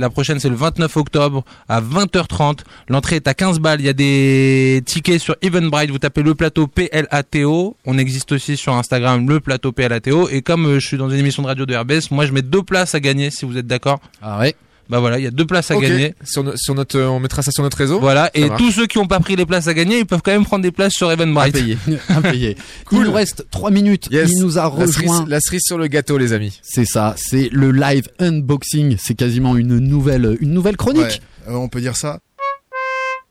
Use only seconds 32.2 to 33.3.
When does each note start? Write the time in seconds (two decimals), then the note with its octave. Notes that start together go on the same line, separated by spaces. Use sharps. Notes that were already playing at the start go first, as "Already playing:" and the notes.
32.40 C#5
32.74 C5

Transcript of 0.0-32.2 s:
La prochaine, c'est le 29 octobre à 20h30. L'entrée est à 15 balles. Il y a des tickets sur Eventbrite. Vous tapez le plateau PLATO. On existe aussi sur Instagram, le plateau PLATO. Et comme euh, je suis dans une émission de radio de RBS, moi, je mets deux places à gagner si vous êtes d'accord. Ah ouais. Bah voilà, il y a deux places à gagner. Sur, no- sur notre, euh, on mettra ça sur notre réseau. Voilà. Ça Et tous ceux qui ont pas pris les places à gagner, ils peuvent quand même prendre des places sur Eventbrite. à payer. Cool. Il nous reste 3 minutes. Yes. Il nous a La cerise, rejoint. la cerise sur le gâteau, les amis. C'est ça. C'est le live unboxing. C'est quasiment une nouvelle, une nouvelle chronique. Ouais, euh, on peut dire ça.